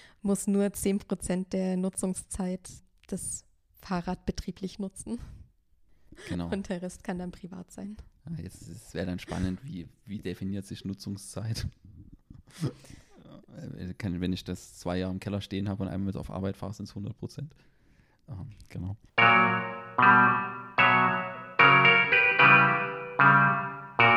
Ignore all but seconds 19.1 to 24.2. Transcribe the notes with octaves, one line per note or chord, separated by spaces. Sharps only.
A#2 F#3 A#4 C#5
B2 G3
B2 F#3 C#5 E5
C#3 F#3 A#4 C#5
A#4 C#5
G4 B4
C#3 E3 G3 G4 B4
C#3 G3
A#2 F#4 A#4